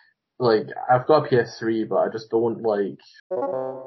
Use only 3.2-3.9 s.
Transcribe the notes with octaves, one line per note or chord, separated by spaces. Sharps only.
F#3
B2
C#4
F#3
C3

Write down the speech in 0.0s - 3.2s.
like I've got a PS3, but I just don't like